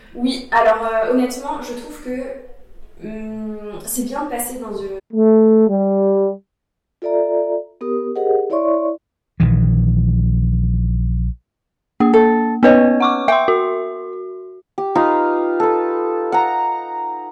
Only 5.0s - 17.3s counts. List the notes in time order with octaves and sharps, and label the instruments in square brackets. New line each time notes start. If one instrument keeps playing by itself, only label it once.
[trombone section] A3
G3
[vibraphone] F4 A4 D5 E5 A#5
B3 G4 A#4 D#6
G4 G#4 A#4 C5 D#5 F#5
E4 C#5 D5 E5 C6 C#6
[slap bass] A#1 D#3 E3
[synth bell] A#3 [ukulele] G#4
[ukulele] A4
[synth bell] B3 B4 [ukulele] C#4 C#5 D#5
[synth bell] F#5 C#6 D6
[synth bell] E5 C6 [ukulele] G5
[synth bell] F#4
[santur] G4
D#4 F4 B4 F5
A4 B4
F#5 A#5